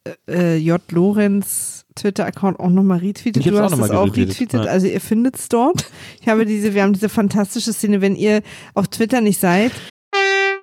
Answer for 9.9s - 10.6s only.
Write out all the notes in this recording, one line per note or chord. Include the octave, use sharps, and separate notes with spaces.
G4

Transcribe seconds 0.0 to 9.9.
äh, J. Lorenz Twitter-Account auch nochmal retweetet. Ich Du auch hast noch es auch retweetet, ja. also ihr findet es dort. Ich habe diese, wir haben diese fantastische Szene, wenn ihr auf Twitter nicht seid,